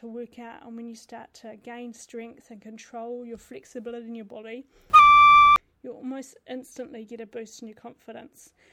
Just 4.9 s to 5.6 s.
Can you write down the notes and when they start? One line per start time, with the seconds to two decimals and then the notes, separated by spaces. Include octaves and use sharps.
4.94 D#6
4.99 D6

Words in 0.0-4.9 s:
to work out, and when you start to gain strength and control your flexibility in your body,